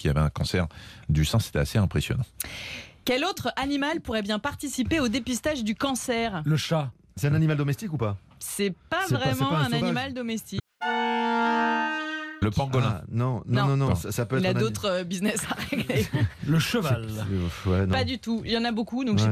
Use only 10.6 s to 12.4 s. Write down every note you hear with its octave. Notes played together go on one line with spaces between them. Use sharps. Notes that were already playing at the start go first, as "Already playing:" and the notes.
A#3 F#5 A5
D#4